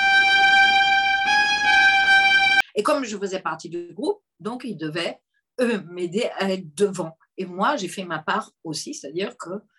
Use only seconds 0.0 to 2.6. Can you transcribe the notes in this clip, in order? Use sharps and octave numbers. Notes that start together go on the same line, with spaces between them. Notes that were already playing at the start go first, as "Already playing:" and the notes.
Already playing: G5
G#5
G5
G5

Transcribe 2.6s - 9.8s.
Et comme je faisais partie du groupe, donc ils devaient, eux, m'aider à être devant. Et moi, j'ai fait ma part aussi, c'est-à-dire que